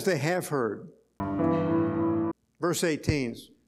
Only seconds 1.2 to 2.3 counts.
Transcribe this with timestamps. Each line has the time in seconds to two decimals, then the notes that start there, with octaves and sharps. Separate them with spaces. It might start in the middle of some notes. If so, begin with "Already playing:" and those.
Already playing: G2
1.39 E3
1.67 A2
1.93 A2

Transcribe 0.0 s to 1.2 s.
they have heard.